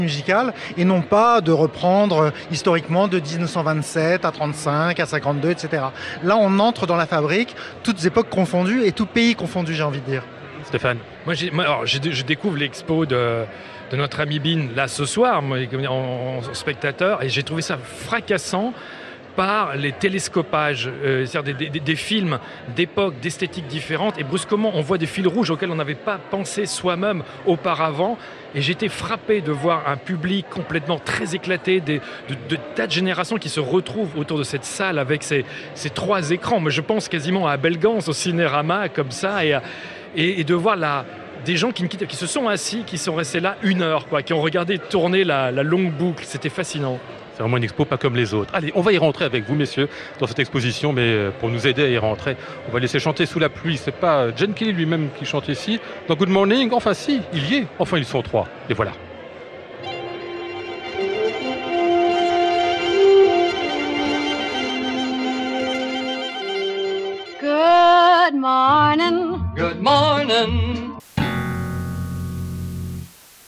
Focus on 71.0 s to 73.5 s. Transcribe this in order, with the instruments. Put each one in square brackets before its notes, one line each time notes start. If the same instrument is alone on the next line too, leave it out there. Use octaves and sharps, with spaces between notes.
[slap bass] F1 F#2 B2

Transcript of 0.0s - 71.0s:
musicale et non pas de reprendre euh, historiquement de 1927 à 35, à 52, etc. Là, on entre dans la fabrique, toutes époques confondues et tout pays confondu, j'ai envie de dire. Stéphane Moi, alors, je découvre l'expo de, de notre ami Bin là ce soir, en, spectateur, et j'ai trouvé ça fracassant par les télescopages, euh, c'est-à-dire des, films d'époques, d'esthétiques différentes. Et brusquement, on voit des fils rouges auxquels on n'avait pas pensé soi-même auparavant. Et j'étais frappé de voir un public complètement très éclaté, de, tas de générations qui se retrouvent autour de cette salle avec ces, ces trois écrans. Moi, je pense quasiment à Belgance, au Cinérama, comme ça, et, et de voir la, des gens qui, se sont assis, qui sont restés là une heure, quoi, qui ont regardé tourner la, la longue boucle. C'était fascinant. C'est vraiment une expo pas comme les autres. Allez, on va y rentrer avec vous, messieurs, dans cette exposition, mais euh, pour nous aider à y rentrer, on va laisser chanter sous la pluie. C'est pas euh, Jen Kelly lui-même qui chante ici. Dans Good Morning, enfin si, il y est. Enfin, ils sont trois. Et voilà. Good morning. Good morning.